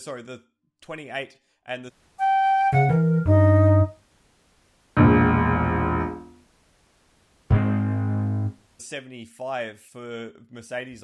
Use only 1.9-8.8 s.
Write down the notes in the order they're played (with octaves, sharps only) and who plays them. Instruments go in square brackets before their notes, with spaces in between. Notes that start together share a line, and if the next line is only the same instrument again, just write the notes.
[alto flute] G5
[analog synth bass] C#3 [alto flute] F#5
[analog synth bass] E3 [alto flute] A#4
[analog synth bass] G2 [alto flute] D#4
[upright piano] E1 A#1
[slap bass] G#2 G#3 C4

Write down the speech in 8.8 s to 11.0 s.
seventy five for Mercedes